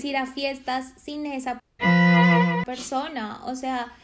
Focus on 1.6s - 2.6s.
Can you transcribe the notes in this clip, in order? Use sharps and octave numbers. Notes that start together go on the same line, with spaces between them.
F3 B4